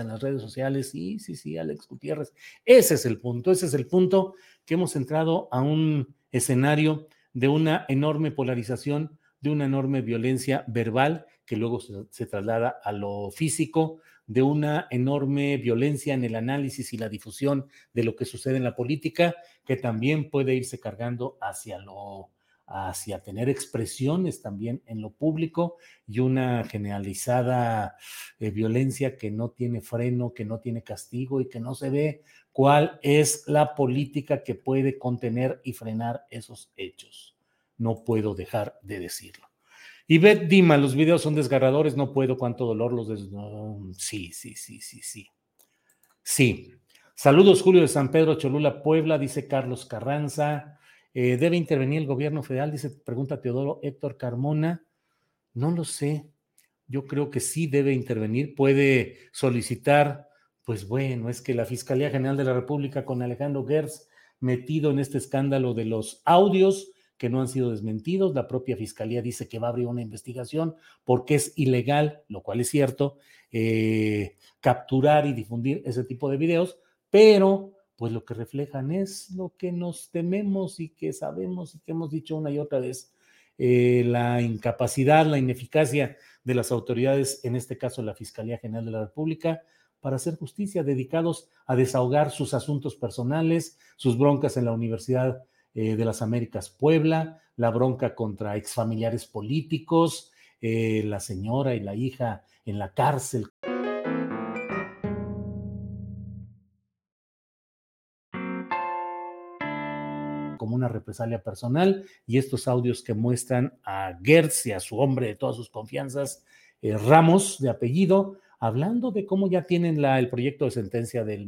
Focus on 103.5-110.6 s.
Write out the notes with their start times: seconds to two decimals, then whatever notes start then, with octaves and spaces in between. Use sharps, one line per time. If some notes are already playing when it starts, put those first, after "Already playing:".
103.63 B3 F4 F#4 C5 C#5
103.84 G#4 C5 D#5
104.04 E3 A#3 C4 A4 B4
104.30 A2 F3 A#3
104.55 B4 D7
104.69 A1 F#3 G3 D#6 A#6
105.04 F2 A#2 G3 G#3
108.34 F#3 A#3 C4
108.71 F4 C5 C#5 A5
109.61 D2 D4 E4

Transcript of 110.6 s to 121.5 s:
como una represalia personal y estos audios que muestran a Gertz y a su hombre de todas sus confianzas, eh, Ramos de apellido, hablando de cómo ya tienen la, el proyecto de sentencia del